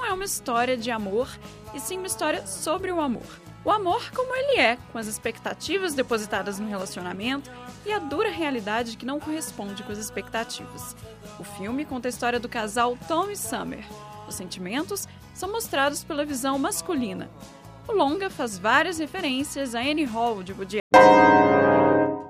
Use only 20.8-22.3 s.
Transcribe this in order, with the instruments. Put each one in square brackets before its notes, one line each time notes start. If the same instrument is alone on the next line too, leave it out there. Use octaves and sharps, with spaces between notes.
[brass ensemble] A1 G2 C#3 [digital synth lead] D#4 [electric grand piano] C5 [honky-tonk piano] F#5 A#5 B5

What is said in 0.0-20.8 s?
é uma história de amor, e sim uma história sobre o amor. O amor como ele é, com as expectativas depositadas no relacionamento e a dura realidade que não corresponde com as expectativas. O filme conta a história do casal Tom e Summer. Os sentimentos são mostrados pela visão masculina. O longa faz várias referências a Annie Hall de Woody